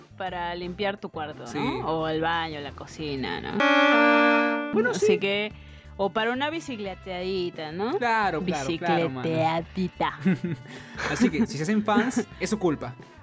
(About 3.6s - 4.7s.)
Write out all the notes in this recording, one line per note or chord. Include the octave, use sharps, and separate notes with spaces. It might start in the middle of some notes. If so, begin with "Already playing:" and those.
Already playing: C#4 D4
A#3